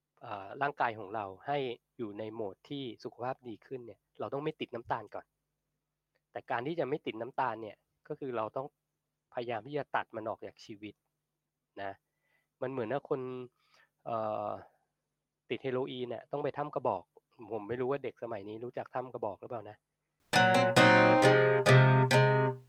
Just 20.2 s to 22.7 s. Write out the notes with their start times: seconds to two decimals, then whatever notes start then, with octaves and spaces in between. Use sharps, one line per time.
20.33 A#2 F#3 C4
20.54 C4
20.76 A#2 F#3 C4 D#4
21.22 C3 F3 G#3
21.66 C3 F3 G#3
22.11 C3 F3 G#3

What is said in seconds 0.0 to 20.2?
ร่างกายของเราให้อยู่ในโหมดที่สุขภาพดีขึ้นเนี่ยเราต้องไม่ติดน้ำตาลก่อนแต่การที่จะไม่ติดน้ำตาลเนี่ยก็คือเราต้องพยายามที่จะตัดมันออกจากชีวิตนะมันเหมือนถ้าคนติดเฮโรอีนเนี่ยต้องไปถ้ำกระบอกผมไม่รู้ว่าเด็กสมัยนี้รู้จักถ้ำกระบอกหรือเปล่านะ